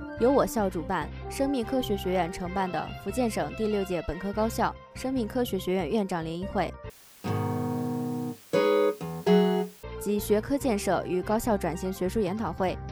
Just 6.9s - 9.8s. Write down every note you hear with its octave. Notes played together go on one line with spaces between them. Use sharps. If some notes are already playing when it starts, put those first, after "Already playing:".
G#2 B2 D#3
G#3 D#4 G#4 B4 C#5
E2
F#3 F#4 G#4 E5